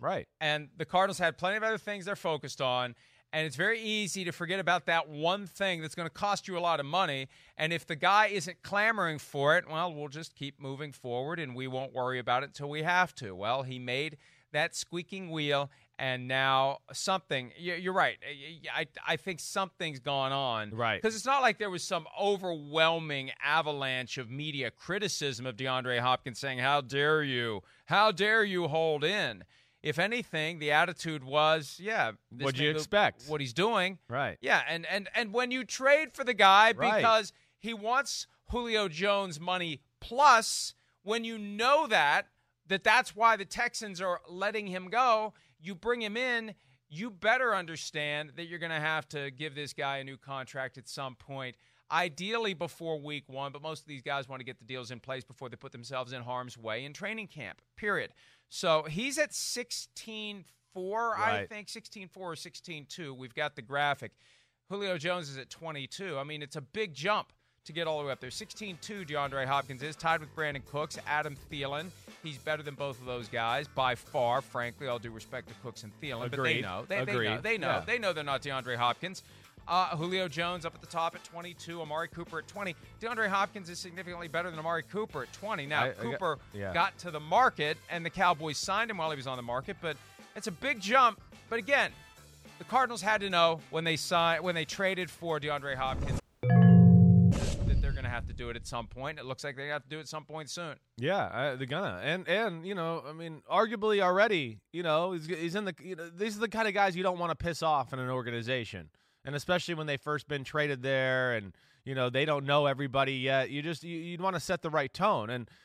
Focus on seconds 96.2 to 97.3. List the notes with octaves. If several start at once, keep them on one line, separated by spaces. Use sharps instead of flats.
B2
F3
A2
F3
G2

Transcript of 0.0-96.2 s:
right. And the Cardinals had plenty of other things they're focused on. And it's very easy to forget about that one thing that's going to cost you a lot of money. And if the guy isn't clamoring for it, well, we'll just keep moving forward and we won't worry about it until we have to. Well, he made that squeaking wheel and now something you're right. I, I think something's gone on. Right. Because it's not like there was some overwhelming avalanche of media criticism of deandre hopkins saying how dare you? How dare you hold in? If anything the attitude was yeah what'd you expect? what he's doing. Right. Yeah and and and when you trade for the guy because he wants julio jones money plus when you know that that that's why the Texans are letting him go. You bring him in, you better understand that you're going to have to give this guy a new contract at some point. Ideally before week one, but most of these guys want to get the deals in place before they put themselves in harm's way in training camp, period. So he's at 16 4, right. I think, 16 4 or 16 2. We've got the graphic. Julio Jones is at 22. I mean, it's a big jump to get all the way up there. 16 2, DeAndre Hopkins is tied with Brandin Cooks, Adam Thielen. He's better than both of those guys by far, frankly, all due respect to Cooks and Thielen. Agreed. But they know. They, Agreed. they know. They know. Yeah. They know they're not DeAndre Hopkins. Uh, Julio Jones up at the top at 22, Amari Cooper at 20. DeAndre Hopkins is significantly better than Amari Cooper at 20. Now, I- I Cooper got- yeah. got to the market, and the Cowboys signed him while he was on the market, but it's a big jump. But again, the Cardinals had to know when they signed when they traded for DeAndre Hopkins that,